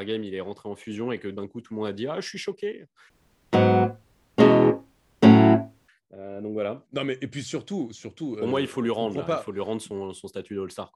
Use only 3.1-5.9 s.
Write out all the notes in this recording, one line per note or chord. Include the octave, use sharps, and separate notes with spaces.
G#2 F#3 B3
E2 B2 G#3 C#4
A2 F#3 A3 C#4